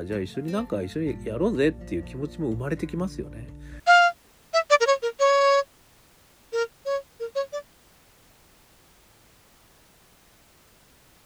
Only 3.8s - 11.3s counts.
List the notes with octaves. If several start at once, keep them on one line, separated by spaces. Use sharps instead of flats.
F5
E5
D5
A#4
C#5
A#4
C#5
A#4
C#5
A#4
C#5
D5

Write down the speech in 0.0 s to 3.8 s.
じゃあ一緒になんか一緒にやろうぜっていう気持ちも生まれてきますよね。